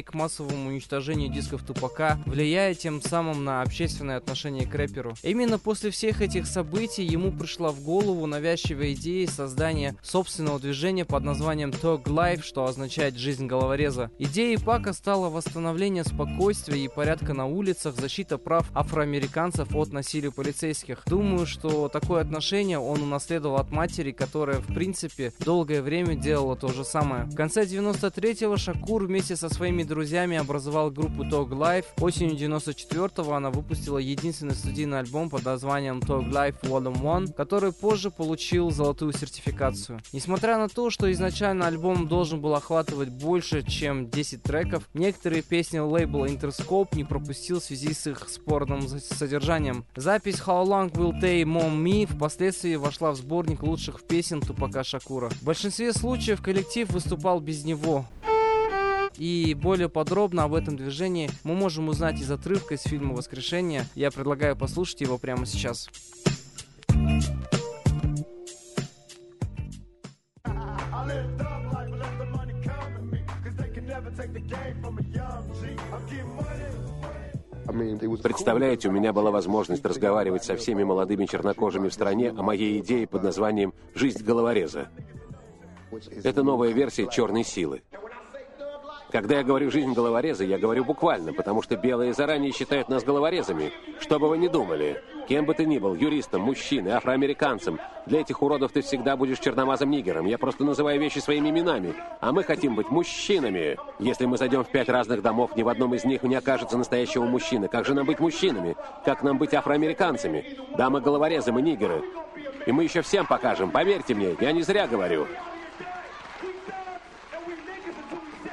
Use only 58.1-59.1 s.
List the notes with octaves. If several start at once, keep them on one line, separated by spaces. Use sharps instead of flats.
A4
G4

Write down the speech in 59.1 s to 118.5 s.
и более подробно об этом движении мы можем узнать из отрывка из фильма «Воскрешение». Я предлагаю послушать его прямо сейчас. Представляете, у меня была возможность разговаривать со всеми молодыми чернокожими в стране о моей идее под названием «Жизнь головореза». Это новая версия черной силы. Когда я говорю «жизнь головореза», я говорю буквально, потому что белые заранее считают нас головорезами. Что бы вы ни думали, кем бы ты ни был, юристом, мужчиной, афроамериканцем, для этих уродов ты всегда будешь черномазым нигером. Я просто называю вещи своими именами. А мы хотим быть мужчинами. Если мы зайдем в пять разных домов, ни в одном из них не окажется настоящего мужчины. Как же нам быть мужчинами? Как нам быть афроамериканцами? Да, мы головорезы, мы нигеры. И мы еще всем покажем, поверьте мне, я не зря говорю.